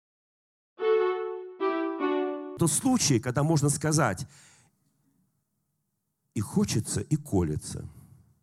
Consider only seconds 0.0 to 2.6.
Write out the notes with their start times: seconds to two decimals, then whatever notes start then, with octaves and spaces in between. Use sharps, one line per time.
0.80 F#4 A4
1.59 E4 G4
2.00 D4 F#4